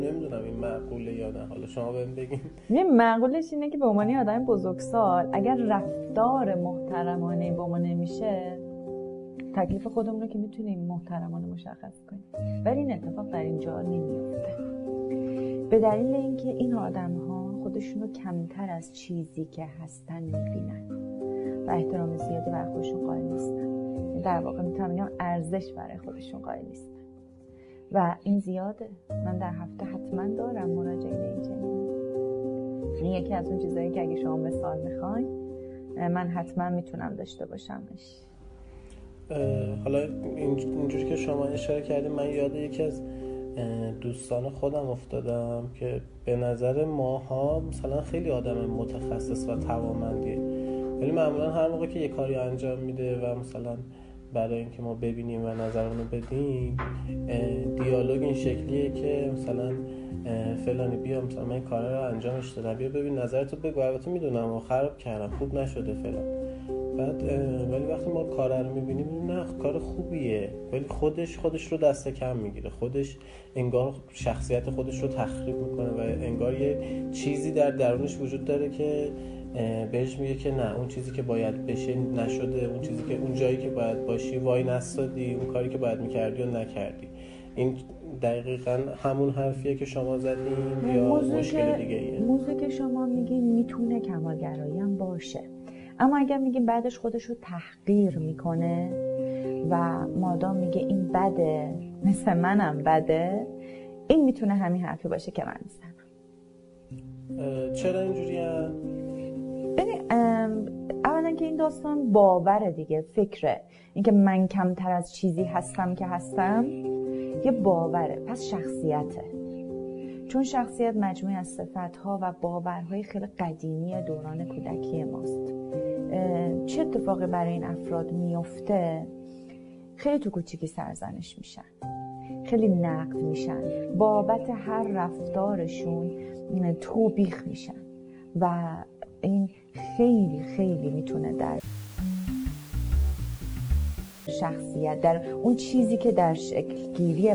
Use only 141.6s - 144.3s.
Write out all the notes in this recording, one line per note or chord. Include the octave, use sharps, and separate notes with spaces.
G#2
F#3
C4
D3
A#1
C#2
A#1
G#1
B2
D2
G3